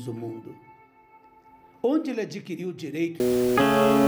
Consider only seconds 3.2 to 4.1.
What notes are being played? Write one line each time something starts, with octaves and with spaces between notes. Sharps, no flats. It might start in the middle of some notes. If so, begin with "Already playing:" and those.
Already playing: B2
C#3 A3 C#4 G#4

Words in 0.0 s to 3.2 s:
do mundo? Onde ele adquiriu o direito